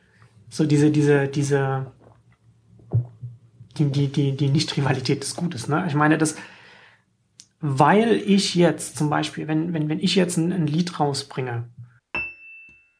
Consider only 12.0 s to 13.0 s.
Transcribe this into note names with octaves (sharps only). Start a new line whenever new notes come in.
E7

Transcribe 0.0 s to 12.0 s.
so diese, diese, diese, die, die, die, die Nicht-Rivalität des Gutes, ne? Ich meine, das, weil ich jetzt zum Beispiel, wenn, wenn, wenn ich jetzt ein, ein Lied rausbringe,